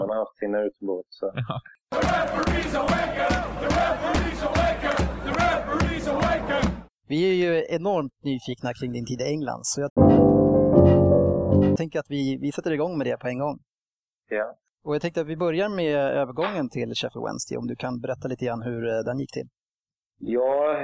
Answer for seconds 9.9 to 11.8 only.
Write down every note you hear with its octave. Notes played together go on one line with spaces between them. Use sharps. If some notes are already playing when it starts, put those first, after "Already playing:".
A1 G2 D3 G3 B3 C5
B4
C5
C5
F#1 F2 C#3 F3 C5 D5
B4 C#5
G1 D3 G3 C5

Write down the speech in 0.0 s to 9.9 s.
man har haft sina utbrott. Så. Vi är ju enormt nyfikna kring din tid i England, så jag